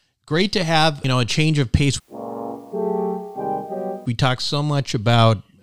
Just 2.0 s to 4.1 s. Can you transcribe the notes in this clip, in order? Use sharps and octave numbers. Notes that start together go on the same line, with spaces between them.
C#2 A#2
F#3 A3 G4 G#4
D#2 C3 G3 G#3 G5
F#3 G3 B3 G4 C#5 D#5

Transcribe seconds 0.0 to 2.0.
Great to have, you know, a change of pace.